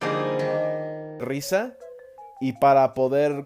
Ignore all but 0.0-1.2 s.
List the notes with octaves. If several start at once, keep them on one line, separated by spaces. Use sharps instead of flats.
D3 F3 G3 A#3 D#4 G#4
D#3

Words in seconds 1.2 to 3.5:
risa y para poder